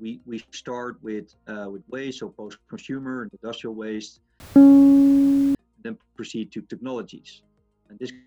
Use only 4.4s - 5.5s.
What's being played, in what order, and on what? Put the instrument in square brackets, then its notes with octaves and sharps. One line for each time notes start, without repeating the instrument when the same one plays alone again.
[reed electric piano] C#4